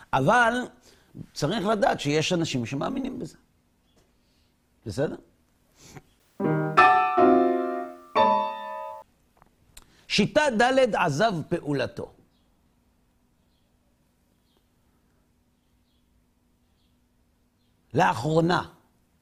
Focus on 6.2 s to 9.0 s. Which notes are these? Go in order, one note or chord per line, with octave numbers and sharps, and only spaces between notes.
D#3 G3
F#5 A5 D6 E6 A6 D#7
C4 D#4 F4 F#4
C#5 D#5 A5 B5 C#6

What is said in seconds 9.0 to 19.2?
שיטה ד' עזב פעולתו. לאחרונה,